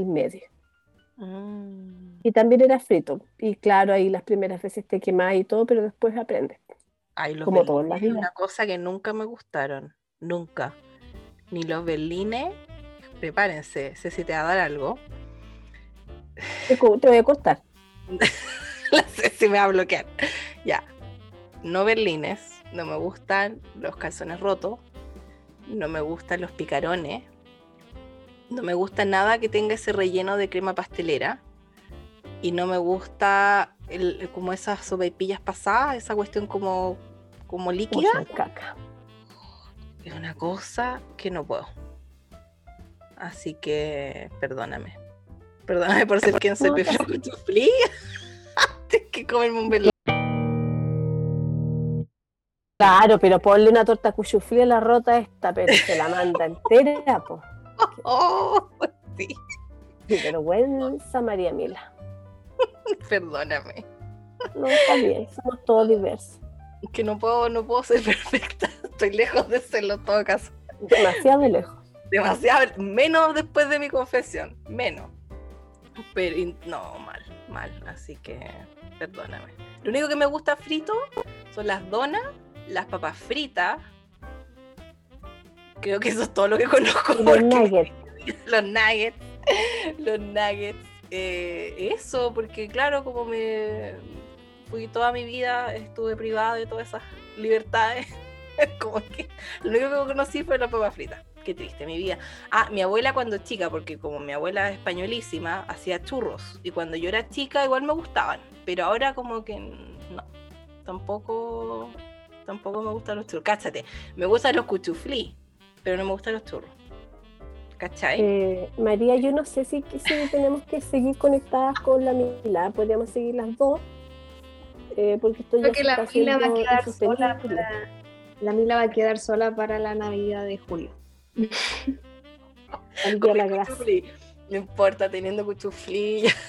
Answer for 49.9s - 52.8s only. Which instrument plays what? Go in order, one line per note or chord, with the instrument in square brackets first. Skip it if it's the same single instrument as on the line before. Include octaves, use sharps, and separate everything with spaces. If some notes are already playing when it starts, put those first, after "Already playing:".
[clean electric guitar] D#2 A#2 D#4 B4 D5 G5